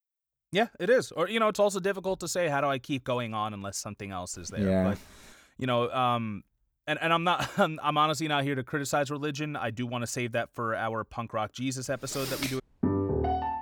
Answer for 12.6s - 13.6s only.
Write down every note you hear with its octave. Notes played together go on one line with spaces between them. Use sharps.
G2
D#1
F#5
A5